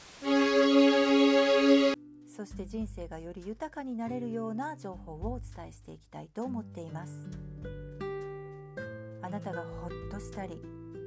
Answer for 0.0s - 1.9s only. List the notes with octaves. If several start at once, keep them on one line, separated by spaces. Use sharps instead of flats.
C#4 G#4 C#5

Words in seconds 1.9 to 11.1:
そして人生がより豊かになれるような情報をお伝えしていきたいと思っています。あなたがほっとしたり